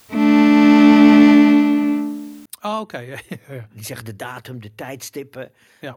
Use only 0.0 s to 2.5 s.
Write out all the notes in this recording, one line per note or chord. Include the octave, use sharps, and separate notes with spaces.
A3 D4